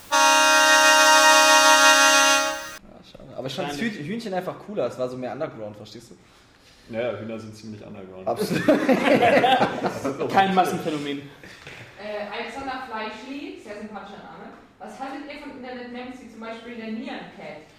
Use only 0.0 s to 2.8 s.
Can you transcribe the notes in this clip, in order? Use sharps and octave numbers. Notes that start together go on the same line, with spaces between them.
C#4 D#4 A#5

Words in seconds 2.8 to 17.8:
Ja, schade. Aber ich fand das Hühnchen einfach cooler. Es war so mehr Underground, verstehst du? Naja, Hühner sind ziemlich underground. Absolut. Kein Massenphänomen. Äh, Alexander Fleischli, sehr sympathischer Name. Was haltet ihr von Internet-Memes wie zum Beispiel der Nieren-Cat?